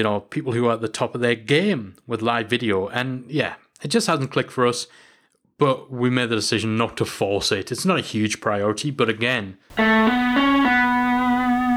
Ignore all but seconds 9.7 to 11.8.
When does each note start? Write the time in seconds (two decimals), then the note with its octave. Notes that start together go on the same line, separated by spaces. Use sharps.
9.79 A3
10.07 B3
10.36 C#4
10.65 B3